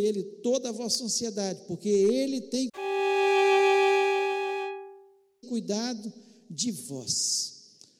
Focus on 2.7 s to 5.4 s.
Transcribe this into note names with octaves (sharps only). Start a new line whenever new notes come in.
G4 G#5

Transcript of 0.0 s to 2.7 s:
ele toda a vossa ansiedade, porque ele tem